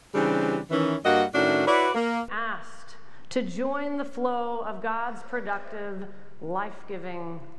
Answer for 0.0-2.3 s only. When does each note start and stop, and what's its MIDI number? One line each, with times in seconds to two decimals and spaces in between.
0.15 0.59 49
0.15 0.59 52
0.15 0.59 55
0.15 0.59 60
0.15 0.59 62
0.15 0.59 67
0.70 0.95 51
0.70 0.95 52
0.70 0.95 61
1.04 1.24 43
1.04 1.24 55
1.04 1.24 58
1.04 1.24 66
1.04 1.24 75
1.04 1.24 78
1.34 1.66 45
1.34 1.66 51
1.34 1.66 61
1.34 1.66 62
1.34 1.66 64
1.34 1.66 66
1.67 1.90 64
1.67 1.90 66
1.67 1.90 71
1.67 1.90 73
1.67 1.90 74
1.95 2.20 58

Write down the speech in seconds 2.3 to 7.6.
asked to join the flow of God's productive, life giving